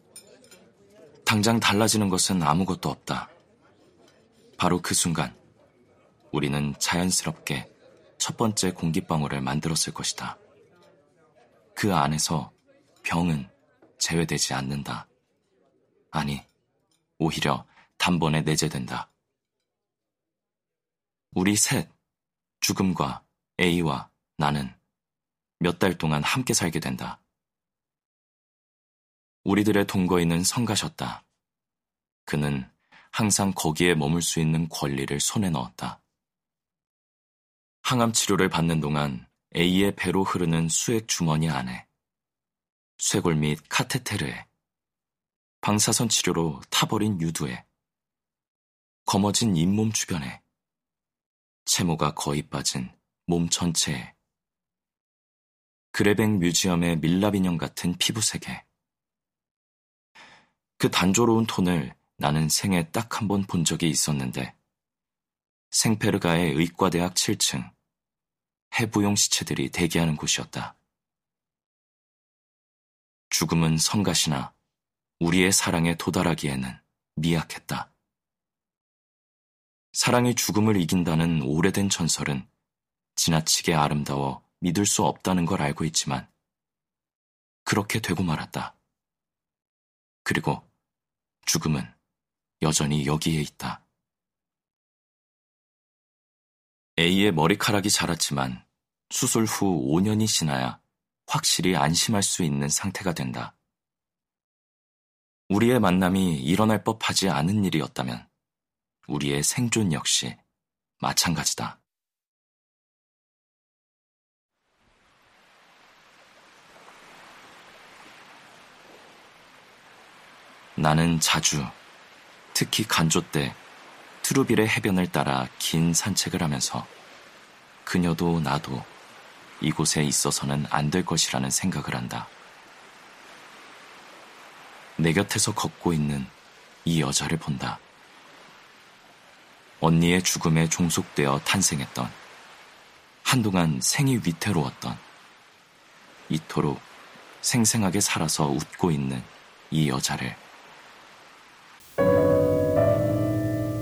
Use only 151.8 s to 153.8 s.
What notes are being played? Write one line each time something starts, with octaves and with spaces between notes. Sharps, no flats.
G#1 F#2 D3 F#3 B3 B4 C#5
C#5 D#5
A#1 G#2 D#3 D5 E5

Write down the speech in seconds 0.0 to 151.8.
당장 달라지는 것은 아무것도 없다. 바로 그 순간 우리는 자연스럽게 첫 번째 공기방울을 만들었을 것이다. 그 안에서 병은 제외되지 않는다. 아니, 오히려 단번에 내재된다. 우리 셋, 죽음과 A와 나는 몇 달 동안 함께 살게 된다. 우리들의 동거인은 성가셨다. 그는 항상 거기에 머물 수 있는 권리를 손에 넣었다. 항암 치료를 받는 동안 A의 배로 흐르는 수액 주머니 안에 쇄골 및 카테테르에 방사선 치료로 타버린 유두에 검어진 잇몸 주변에 채모가 거의 빠진 몸 전체에 그레뱅 뮤지엄의 밀랍 인형 같은 피부색에 그 단조로운 톤을 나는 생애 딱 한 번 본 적이 있었는데 생페르가의 의과대학 7층 해부용 시체들이 대기하는 곳이었다. 죽음은 성가시나 우리의 사랑에 도달하기에는 미약했다. 사랑이 죽음을 이긴다는 오래된 전설은 지나치게 아름다워 믿을 수 없다는 걸 알고 있지만 그렇게 되고 말았다. 그리고 죽음은 여전히 여기에 있다. A의 머리카락이 자랐지만 수술 후 5년이 지나야 확실히 안심할 수 있는 상태가 된다. 우리의 만남이 일어날 법하지 않은 일이었다면 우리의 생존 역시 마찬가지다. 나는 자주, 특히 간조 때 트루빌의 해변을 따라 긴 산책을 하면서 그녀도 나도 이곳에 있어서는 안 될 것이라는 생각을 한다. 내 곁에서 걷고 있는 이 여자를 본다. 언니의 죽음에 종속되어 탄생했던 한동안 생이 위태로웠던 이토록 생생하게 살아서 웃고 있는 이 여자를